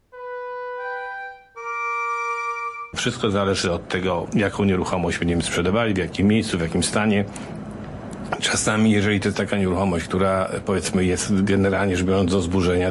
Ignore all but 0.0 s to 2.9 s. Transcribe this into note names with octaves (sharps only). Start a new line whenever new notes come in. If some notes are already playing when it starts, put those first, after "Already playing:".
B4
G5
A#4 D6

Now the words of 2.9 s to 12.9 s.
wszystko zależy od tego, jaką nieruchomość będziemy sprzedawali, w jakim miejscu, w jakim stanie. Czasami, jeżeli to jest taka nieruchomość, która powiedzmy jest generalnie rzecz biorąc do zburzenia,